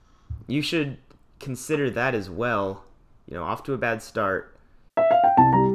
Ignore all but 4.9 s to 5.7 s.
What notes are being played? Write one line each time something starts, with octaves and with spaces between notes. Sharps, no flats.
E5
F5
G5
C2 A5
G3 A#5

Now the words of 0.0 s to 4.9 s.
you should consider that as well. You know, off to a bad start.